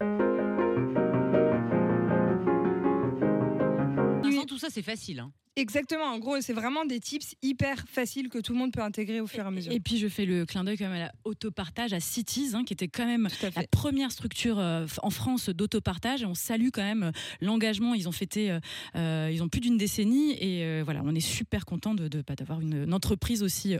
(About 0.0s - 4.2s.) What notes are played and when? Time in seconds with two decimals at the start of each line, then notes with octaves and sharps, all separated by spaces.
0.01 G#3
0.19 C4 F4 A#4
0.39 G#3
0.57 C4 F4 A#4
0.76 C3
0.95 F#3 A#3 D#4 A#4
1.13 C3
1.33 F#3 A#3 D#4 A#4
1.52 A#2
1.71 F3 G#3 C4
1.89 A#2
2.08 F3 G#3 C4
2.28 F#3
2.46 C#4 F4 G#4
2.65 F#3
2.84 C#4 F4 G#4
3.03 C3
3.21 D#3 G#3 C4 D#4
3.41 C3
3.59 D#3 G#3 C4 D#4
3.79 C#3
3.97 G#3 C4 F#4 A#4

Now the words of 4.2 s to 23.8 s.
l'instant, tout ça, c'est facile. hein. Exactement, en gros, c'est vraiment des tips hyper faciles que tout le monde peut intégrer au fur et à mesure. Et puis je fais le clin d'œil quand même à la autopartage à Cities, hein, qui était quand même la première structure euh, en France d'autopartage. Et on salue quand même euh, l'engagement. Ils ont fêté, euh, ils ont plus d'une décennie. Et euh, voilà, on est super content de, de pas d'avoir une, une entreprise aussi